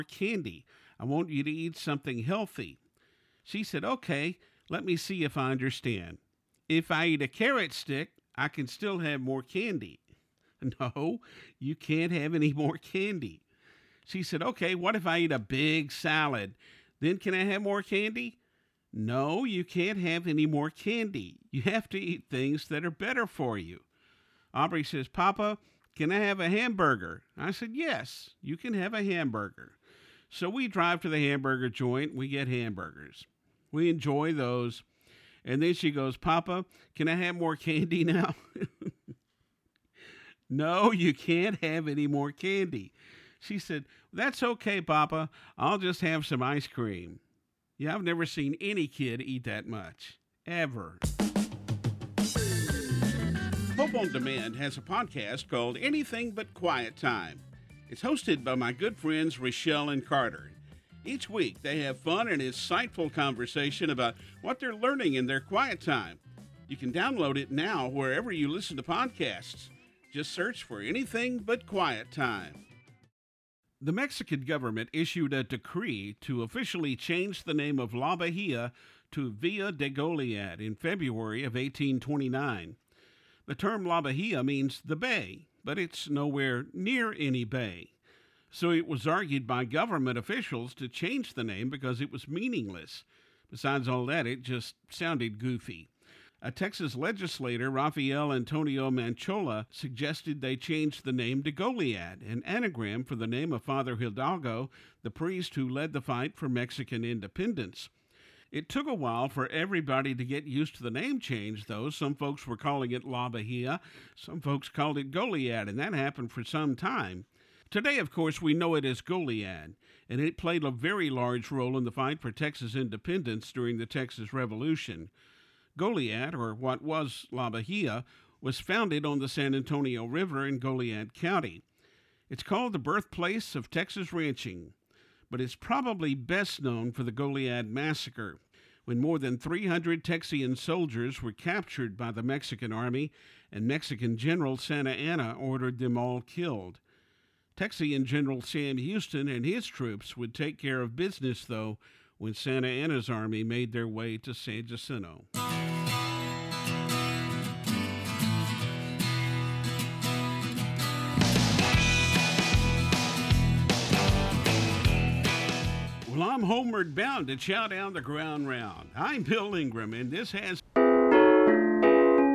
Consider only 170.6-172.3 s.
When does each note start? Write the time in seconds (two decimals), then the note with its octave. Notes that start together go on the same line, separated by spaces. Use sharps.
170.76 C4 F4 G#4 B4 E5
171.12 D#4 F#4 A4 C#5
171.47 A3 D4 F4
171.82 C#4 F4 G#4 B4 E5
172.18 C#4